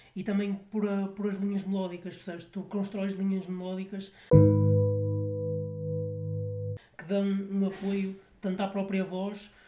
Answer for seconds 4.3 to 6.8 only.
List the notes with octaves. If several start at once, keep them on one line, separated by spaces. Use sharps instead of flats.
G#2 D#3 B4